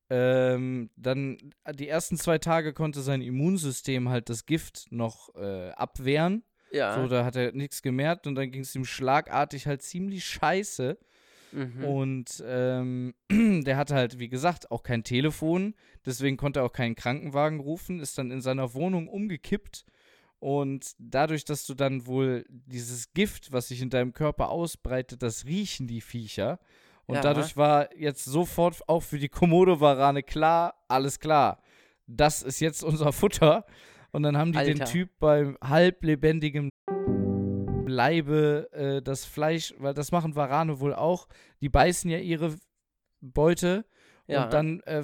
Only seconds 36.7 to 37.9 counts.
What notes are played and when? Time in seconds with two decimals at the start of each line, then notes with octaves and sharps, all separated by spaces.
36.88 F#3 G4
37.07 G2 B2
37.68 F#1 G4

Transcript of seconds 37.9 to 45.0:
Leibe äh, das Fleisch, weil das machen Varane wohl auch, die beißen ja ihre Beute Ja. und dann äh,